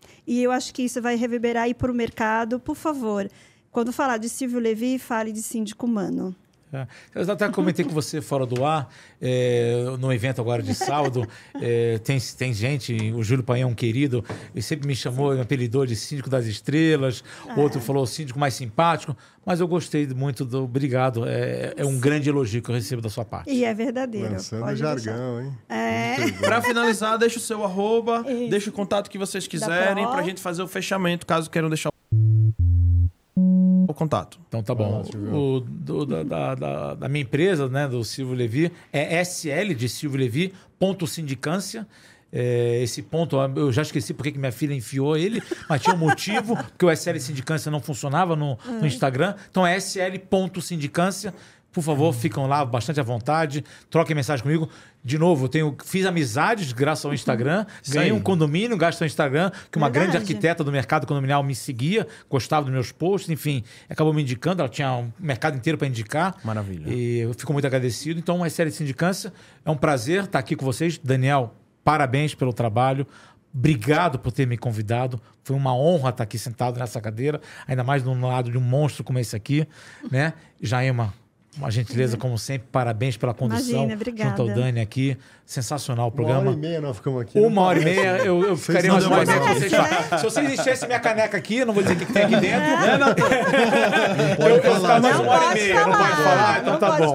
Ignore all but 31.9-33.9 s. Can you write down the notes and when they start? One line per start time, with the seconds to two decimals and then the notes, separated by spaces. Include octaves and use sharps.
32.12 A2
32.59 F2
33.37 F#3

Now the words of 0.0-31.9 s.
e eu acho que isso vai reverberar aí para o mercado. Por favor, quando falar de Silvio Levi, fale de síndico humano. É. Eu até comentei com você fora do ar, é, no evento agora de sábado, é, tem, tem gente, o Júlio Painho é querido, ele sempre me chamou, me apelidou de síndico das estrelas, ah. outro falou síndico mais simpático, mas eu gostei muito do obrigado, é, é um grande elogio que eu recebo da sua parte. E é verdadeiro. Lançando jargão, hein? É. Para finalizar, deixa o seu arroba, Isso. deixa o contato que vocês quiserem para a gente fazer o fechamento, caso queiram deixar